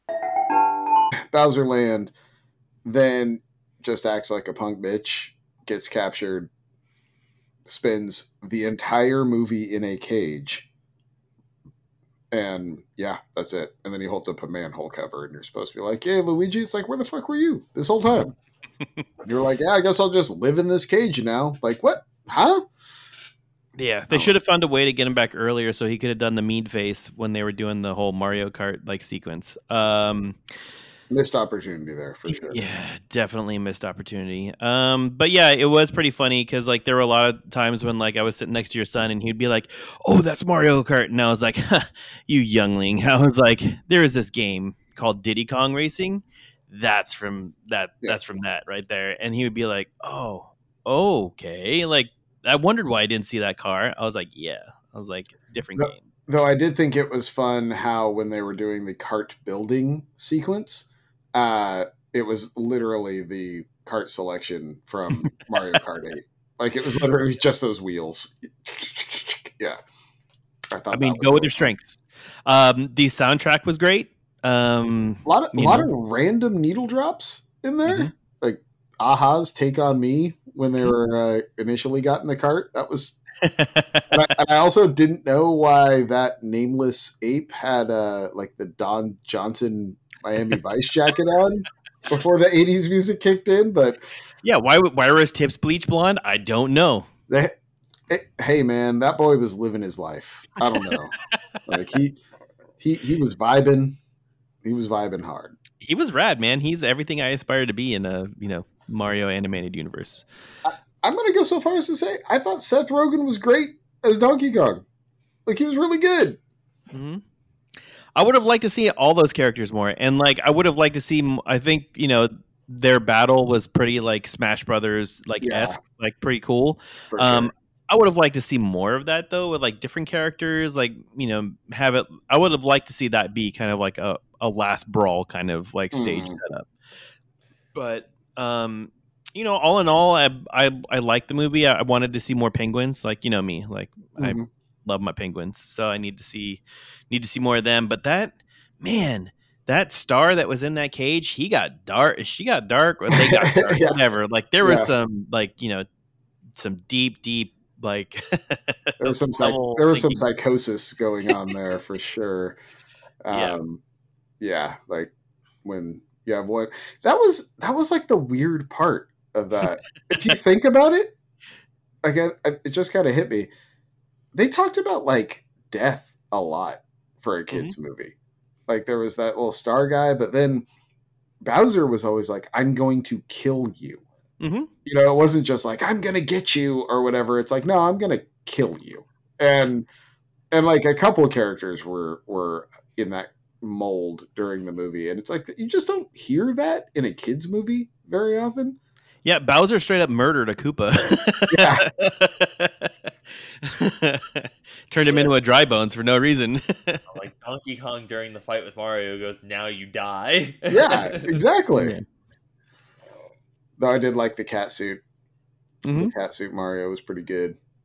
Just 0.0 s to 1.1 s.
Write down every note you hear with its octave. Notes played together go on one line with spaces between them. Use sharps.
E5
F#5
G5
D4 G4 B4 A5
A5
C6